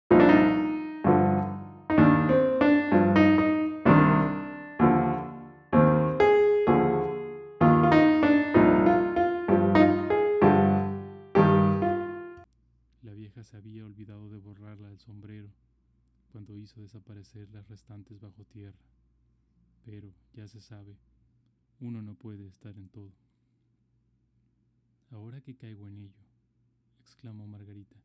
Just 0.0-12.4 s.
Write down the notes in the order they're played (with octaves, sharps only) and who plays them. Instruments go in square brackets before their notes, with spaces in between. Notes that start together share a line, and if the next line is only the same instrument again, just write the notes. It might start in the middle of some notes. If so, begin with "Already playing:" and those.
[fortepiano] C2 A#2 F3 D#4
D4
D#4
G2 D3 F3
D#4
D#2 D#3 D4
C4
D4
G2 F3
D#4
D#4
C2 C3 D#3 D4
D#2 D3 F3
D#2 D#3 C4
G#4
D#2 D3 F3 G#4
D#2 D#3 F4
F4
D#4
D4
C2 A#2 F3 D#4
F4
F4
G2 F3 G4
D#4
F4
G#4
G2 D3 F3 G4
G2 D#3 G4
F4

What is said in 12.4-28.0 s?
La vieja se había olvidado de borrarla del sombrero cuando hizo desaparecer las restantes bajo tierra. Pero, ya se sabe, uno no puede estar en todo. Ahora que caigo en ello, exclamó Margarita,